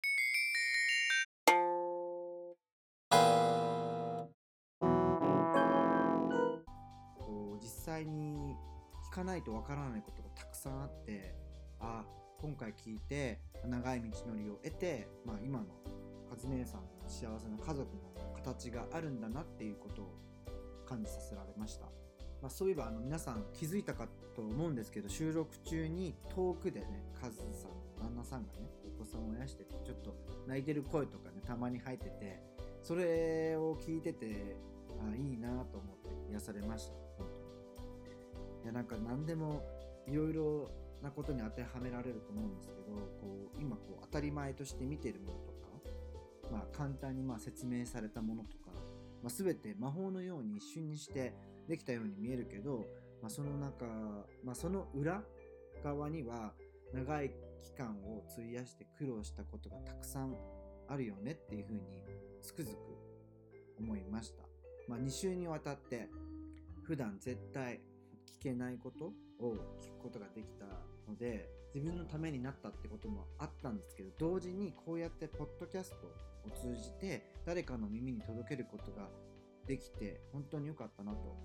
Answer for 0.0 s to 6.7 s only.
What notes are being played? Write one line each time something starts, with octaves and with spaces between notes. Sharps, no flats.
C#7
C7
D7
A#6
A#6
F7
G6
F3
E2 A#2 B4 G5 G#5 C6
E2 B2 E3 F#3
F#1 A#2 D3 E3 F#3
F1 C#5 G#5 G6
A#4 B4 F#6